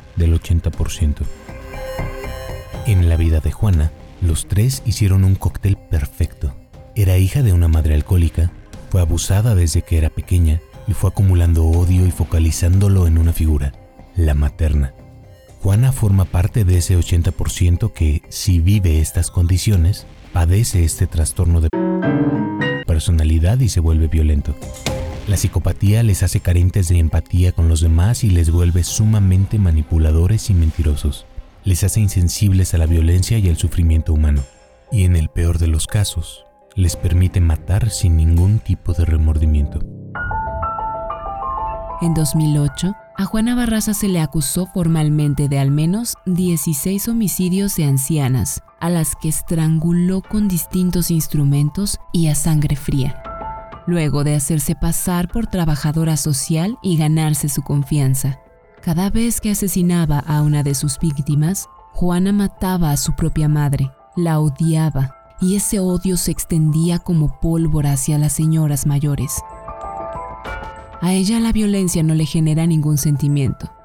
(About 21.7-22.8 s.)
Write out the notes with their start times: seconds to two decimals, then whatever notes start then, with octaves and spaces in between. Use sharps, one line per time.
21.73 F#3 E4
22.02 E1 D#2 C#3 D4 E5 G6
22.35 G#2
22.59 C#2 B4 A#6 F7